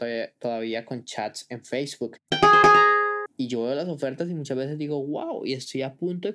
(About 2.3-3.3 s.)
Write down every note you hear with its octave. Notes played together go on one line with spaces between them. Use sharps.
G5
G#4
C5
G#4
A#5